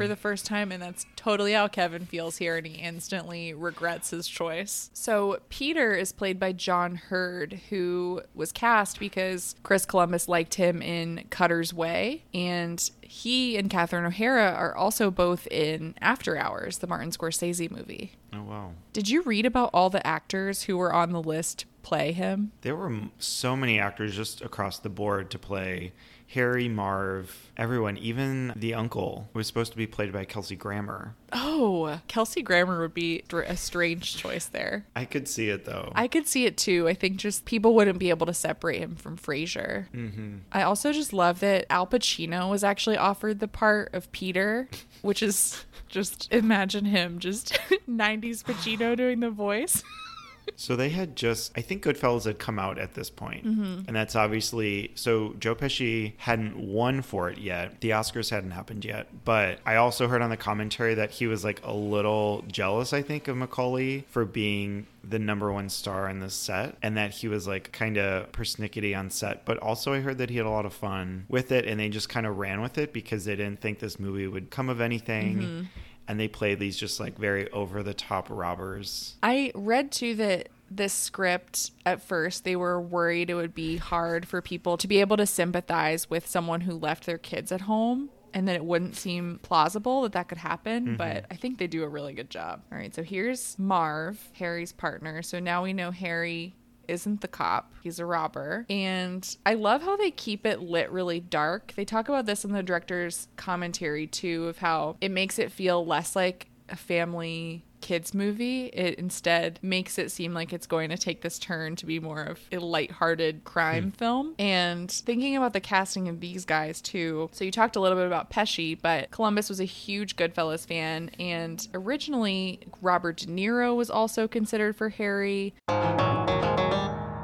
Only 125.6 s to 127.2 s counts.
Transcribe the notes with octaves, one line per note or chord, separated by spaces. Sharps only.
G#2 F3
E3
A#1 F#3
A#1
D#2 F#3
F3 G#3
F#3 G#3
G3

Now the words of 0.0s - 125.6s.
for the first time, and that's totally how Kevin feels here, and he instantly regrets his choice. So Peter is played by John Heard, who was cast because Chris Columbus liked him in Cutter's Way, and he and Catherine O'Hara are also both in After Hours, the Martin Scorsese movie. oh wow. Did you read about all the actors who were on the list play him? There were so many actors just across the board to play Harry, Marv, everyone, even the uncle was supposed to be played by Kelsey Grammer. Oh Kelsey Grammer would be a strange choice there. I could see it though. I could see it too. I think just people wouldn't be able to separate him from Frasier. Mm-hmm. I also just love that Al Pacino was actually offered the part of Peter, which is just imagine him just 90s Pacino doing the voice. So they had just, I think Goodfellas had come out at this point. Mhm. And that's obviously, so Joe Pesci hadn't won for it yet. The Oscars hadn't happened yet. But I also heard on the commentary that he was like a little jealous, I think, of Macaulay for being the number one star in the set and that he was like kind of persnickety on set. But also, I heard that he had a lot of fun with it and they just kind of ran with it because they didn't think this movie would come of anything. Mhm. And they play these just like very over the top robbers. I read too that this script at first they were worried it would be hard for people to be able to sympathize with someone who left their kids at home and that it wouldn't seem plausible that that could happen Mhm. but i think they do a really good job all right so here's marv harry's partner so now we know harry isn't the cop. He's a robber. And I love how they keep it lit really dark. They talk about this in the director's commentary too of how it makes it feel less like a family kids movie. It instead makes it seem like it's going to take this turn to be more of a lighthearted crime film. And thinking about the casting of these guys too. So you talked a little bit about Pesci, but Columbus was a huge Goodfellas fan and originally Robert De Niro was also considered for Harry.